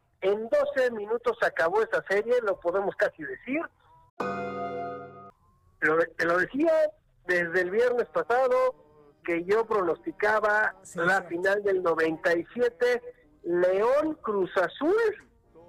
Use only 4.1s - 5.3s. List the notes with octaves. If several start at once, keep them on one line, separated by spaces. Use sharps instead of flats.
G2 C#3 F#4 B4 F5 D#6